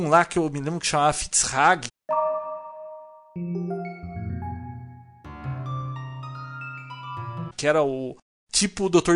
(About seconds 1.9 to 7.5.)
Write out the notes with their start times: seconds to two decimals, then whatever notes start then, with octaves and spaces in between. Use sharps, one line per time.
2.09 D#5 A#5 D6
3.36 F3
3.55 G4
3.70 F5
3.85 C#7
4.03 F2
4.16 A2
4.30 B2
4.42 G#5
5.24 D2
5.44 C3
5.66 D6
5.96 A#5
6.23 D#6
6.35 F6
6.61 E7
6.77 D7
6.90 B5
7.03 D6
7.17 A#2
7.37 E3